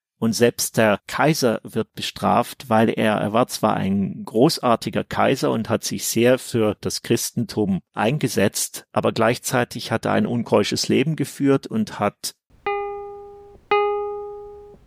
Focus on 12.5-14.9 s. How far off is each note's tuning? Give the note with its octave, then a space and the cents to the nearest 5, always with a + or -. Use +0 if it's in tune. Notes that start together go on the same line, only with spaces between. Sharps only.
G#4 -45
G#4 -20